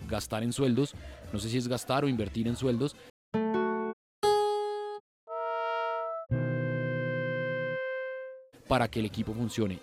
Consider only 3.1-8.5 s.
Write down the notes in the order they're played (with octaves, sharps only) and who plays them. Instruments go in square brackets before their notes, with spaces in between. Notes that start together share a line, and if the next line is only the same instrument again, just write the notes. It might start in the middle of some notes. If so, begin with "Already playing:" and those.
[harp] A3
F#4
[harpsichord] G#4
[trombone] A#4 [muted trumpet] E5
[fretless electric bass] B2 D#3 E3 [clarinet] C5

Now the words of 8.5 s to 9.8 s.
para que el equipo funcione.